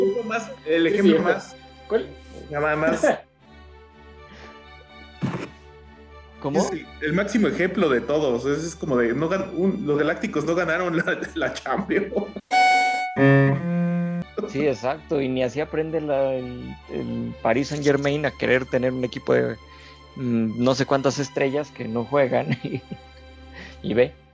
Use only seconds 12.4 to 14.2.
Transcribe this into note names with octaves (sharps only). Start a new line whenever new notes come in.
F#5
C#3
F3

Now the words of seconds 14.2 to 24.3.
Sí, exacto. Y ni así aprende la- el, el Paris Saint Germain a querer tener un equipo de mm, no sé cuántas estrellas que no juegan. Y, y ve,